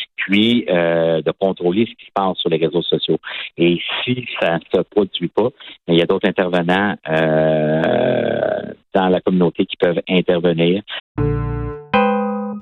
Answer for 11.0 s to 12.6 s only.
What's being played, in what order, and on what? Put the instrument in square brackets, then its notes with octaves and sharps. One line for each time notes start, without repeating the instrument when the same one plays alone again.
[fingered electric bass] A#1 [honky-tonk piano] D3
[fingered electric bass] G#3 [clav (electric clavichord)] B4 C5 G5 [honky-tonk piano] D#6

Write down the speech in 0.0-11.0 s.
puis euh, de contrôler ce qui se passe sur les réseaux sociaux. Et si ça ne se produit pas, il y a d'autres intervenants dans la communauté qui peuvent intervenir,